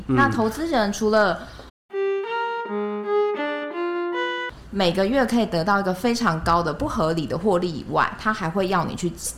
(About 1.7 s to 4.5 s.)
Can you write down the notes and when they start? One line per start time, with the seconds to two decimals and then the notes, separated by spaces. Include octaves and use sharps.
1.91 G4
2.27 A#4
2.68 G#3
3.06 G#4
3.38 D4
3.73 F4
4.14 B4